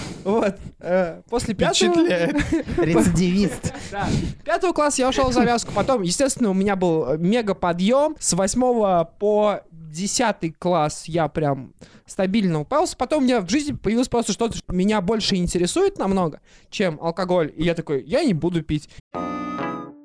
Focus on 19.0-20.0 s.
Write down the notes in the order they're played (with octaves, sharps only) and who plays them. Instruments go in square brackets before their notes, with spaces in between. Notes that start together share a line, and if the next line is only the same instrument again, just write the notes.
[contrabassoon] B1 [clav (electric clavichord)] F2 [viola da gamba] D4 [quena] D#6
[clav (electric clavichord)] C#3 E3 E4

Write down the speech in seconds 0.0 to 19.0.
Вот. Э, После пятого... Рецидивист. Да. Пятого класса я ушел в завязку. Потом, естественно, у меня был э, мега подъем. С восьмого по десятый класс я прям стабильно упался. Потом у меня в жизни появилось просто что-то, что меня больше интересует намного, чем алкоголь. И я такой, я не буду пить.